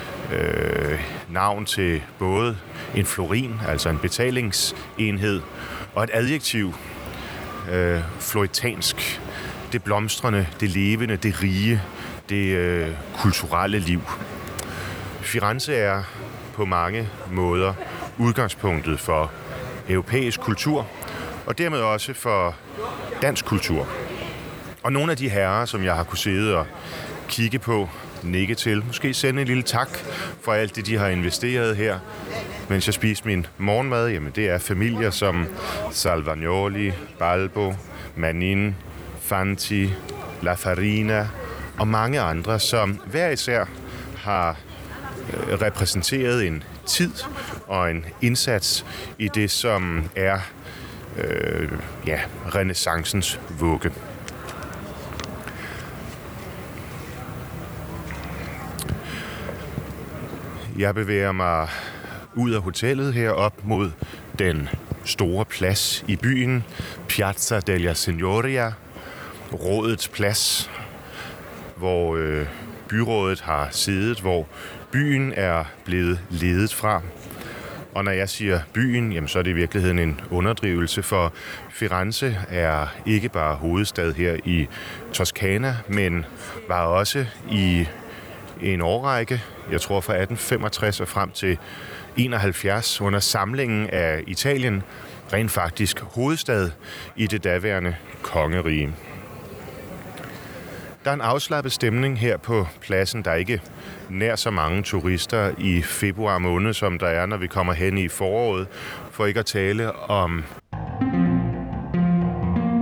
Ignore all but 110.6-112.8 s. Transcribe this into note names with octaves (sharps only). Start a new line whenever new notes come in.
G#1
E1
C4
F3
A#1
A#1
C#2
F3
D#1
F2
A#3